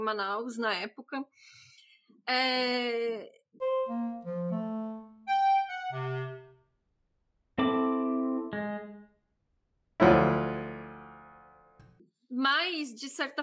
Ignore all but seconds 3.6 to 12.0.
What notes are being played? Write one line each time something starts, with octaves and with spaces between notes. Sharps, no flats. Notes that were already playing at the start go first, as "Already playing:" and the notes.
C5
A#3
F3
A3
G5
F#5
C3
C4 E4 A4 B5 D6
G#3
D2 F3 F#3 E4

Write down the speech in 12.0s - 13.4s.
mas, de certa